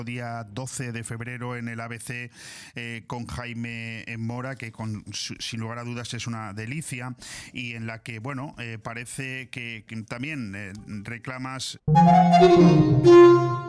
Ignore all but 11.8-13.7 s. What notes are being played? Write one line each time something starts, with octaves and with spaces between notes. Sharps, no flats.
D#3
F3 G#5
F5
F#5
F5
F#4
F4
F3 D#4
D#3
C#3
C3
F4